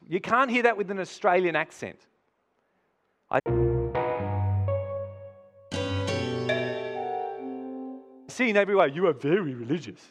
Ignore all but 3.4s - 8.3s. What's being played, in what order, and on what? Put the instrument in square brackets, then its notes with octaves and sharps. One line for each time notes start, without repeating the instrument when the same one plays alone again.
[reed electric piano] C2 B2 F4 A#4
B4 D#5 F#5 G#5 A#5
G2
C#5
[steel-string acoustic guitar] G2 C#4 B4
[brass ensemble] B2 [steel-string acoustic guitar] G4 A4 C#5
[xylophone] D#5 E5 D7
[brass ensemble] A#4 F#5 G5
C4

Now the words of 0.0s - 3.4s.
you can't hear that with an Australian accent. I